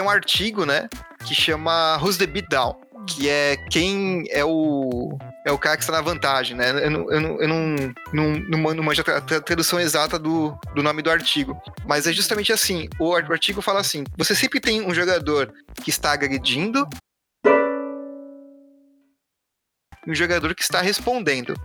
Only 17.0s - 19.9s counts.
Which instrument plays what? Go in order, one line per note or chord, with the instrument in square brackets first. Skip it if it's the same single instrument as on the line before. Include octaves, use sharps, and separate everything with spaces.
[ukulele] C#4 A4 B4 D5